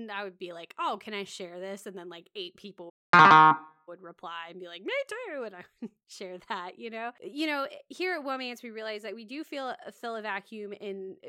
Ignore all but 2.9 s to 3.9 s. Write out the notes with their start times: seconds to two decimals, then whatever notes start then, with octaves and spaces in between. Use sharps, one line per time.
3.13 F3
3.19 D#3
3.25 G3
3.31 D#3